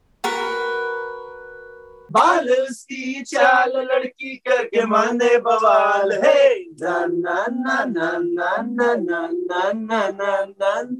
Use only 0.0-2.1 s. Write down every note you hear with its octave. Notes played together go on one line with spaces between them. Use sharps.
F#4 A#4 B4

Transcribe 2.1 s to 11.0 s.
बाल उसकी चाल लड़की करके माने बवाल है ना ना ना ना ना ना ना ना ना ना